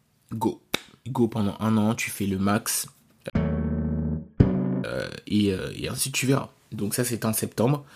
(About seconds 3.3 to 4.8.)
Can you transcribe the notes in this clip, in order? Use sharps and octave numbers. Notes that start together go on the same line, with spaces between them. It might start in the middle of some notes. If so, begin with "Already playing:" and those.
D#2 F#3 A3
C3 F#3 B3 D4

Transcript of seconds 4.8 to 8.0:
et, et, ensuite tu verras. Donc ça, c'était en septembre.